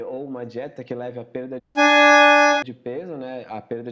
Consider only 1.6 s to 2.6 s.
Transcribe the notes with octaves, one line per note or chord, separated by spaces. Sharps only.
D4 G#5